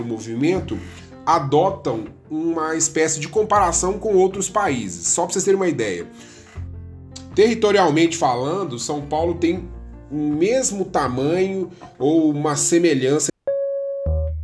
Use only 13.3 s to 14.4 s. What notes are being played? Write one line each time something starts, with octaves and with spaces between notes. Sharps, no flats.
C#5
D#2